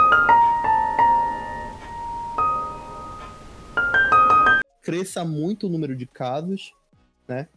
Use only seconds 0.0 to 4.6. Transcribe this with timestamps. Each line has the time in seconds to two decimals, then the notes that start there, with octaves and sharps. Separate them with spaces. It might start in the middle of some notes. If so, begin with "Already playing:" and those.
Already playing: D#6
0.12 F6
0.29 A#5
0.64 A5
0.99 A#5
2.38 D#6
3.77 F6
3.94 G6
4.12 D#6
4.30 D#6
4.46 G6